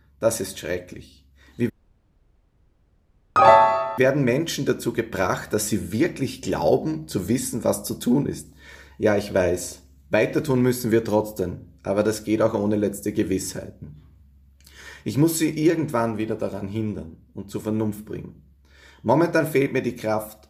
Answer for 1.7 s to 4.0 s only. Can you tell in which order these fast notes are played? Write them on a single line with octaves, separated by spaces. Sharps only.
D#6 G5 C#5 A5 E5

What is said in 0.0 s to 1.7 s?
Das ist schrecklich. Wie